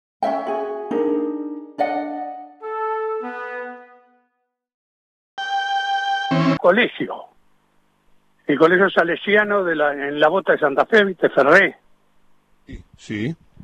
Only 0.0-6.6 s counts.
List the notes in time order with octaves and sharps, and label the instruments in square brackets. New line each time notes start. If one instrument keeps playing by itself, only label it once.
[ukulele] C#4 D#4 E5 G5
F#4 G#4
D4 D#4 G#4 A#4
D4 D5 D#5 F#5
[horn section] A4
B3
[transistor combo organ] G5
E3 C4 C#4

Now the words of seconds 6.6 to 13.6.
colegio. El colegio salesiano de la, en la bota de Santa Fe, viste, Ferré. Sí.